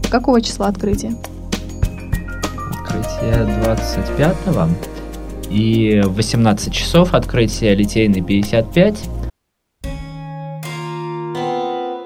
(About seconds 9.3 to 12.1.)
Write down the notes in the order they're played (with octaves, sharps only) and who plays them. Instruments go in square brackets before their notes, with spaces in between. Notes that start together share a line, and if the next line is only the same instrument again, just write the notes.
[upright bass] D#3 [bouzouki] C#4
[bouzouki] A#3 F4
[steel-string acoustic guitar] B3 C4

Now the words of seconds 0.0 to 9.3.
Какого числа открытие? Открытие 25-го. И в 18 часов открытие Литейный 55.